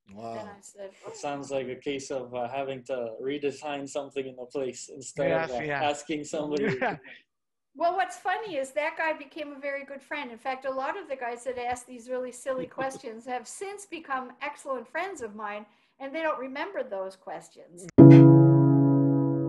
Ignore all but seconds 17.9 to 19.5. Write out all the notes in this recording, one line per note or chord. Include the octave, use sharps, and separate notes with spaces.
C#3 E3